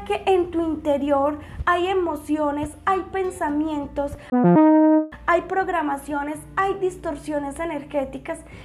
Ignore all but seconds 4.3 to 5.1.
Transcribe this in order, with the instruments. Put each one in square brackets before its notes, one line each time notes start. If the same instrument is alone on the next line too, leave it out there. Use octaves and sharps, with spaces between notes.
[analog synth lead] B3
F3
D#4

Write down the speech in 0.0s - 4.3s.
que en tu interior hay emociones, hay pensamientos,